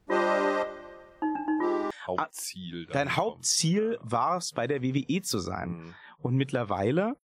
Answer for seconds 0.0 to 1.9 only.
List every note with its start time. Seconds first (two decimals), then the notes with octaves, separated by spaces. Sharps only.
0.09 G3 D4 F4 G4 C5 D#5
1.22 D#4
1.35 D4
1.48 D#4
1.60 G#3 C4 F4 G4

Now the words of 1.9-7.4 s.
Hauptziel. dein Hauptziel kommt. war es, bei der WWE zu sein. Mhm. Und mittlerweile